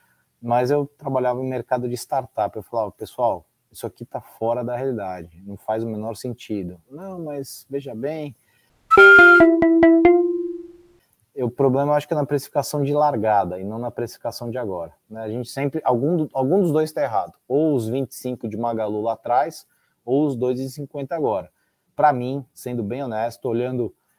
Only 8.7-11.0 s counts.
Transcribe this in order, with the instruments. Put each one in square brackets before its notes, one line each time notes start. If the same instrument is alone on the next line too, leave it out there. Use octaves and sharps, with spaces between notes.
[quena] E6
[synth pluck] G4 [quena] F6
[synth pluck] F4
E4
E4
E4
F4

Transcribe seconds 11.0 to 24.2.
o problema acho que é na precificação de largada e não na precificação de agora. Né? A gente sempre, algum, algum dos dois está errado. Ou os 25 de Magalu lá atrás, ou os 2,50 agora. Para mim, sendo bem honesto, olhando